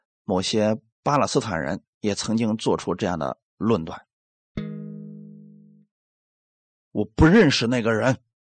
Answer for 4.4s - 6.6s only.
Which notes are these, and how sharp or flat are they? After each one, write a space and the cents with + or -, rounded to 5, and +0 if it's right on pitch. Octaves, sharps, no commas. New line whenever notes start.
D#3 +40 G#3 +0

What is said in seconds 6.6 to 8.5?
我不认识那个人，